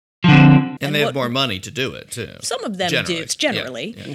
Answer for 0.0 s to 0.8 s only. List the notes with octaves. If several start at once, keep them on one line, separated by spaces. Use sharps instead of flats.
D3 F3 C4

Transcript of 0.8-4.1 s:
And, they have more money to do it too. some of them Generally. do generally, Yeah, yeah.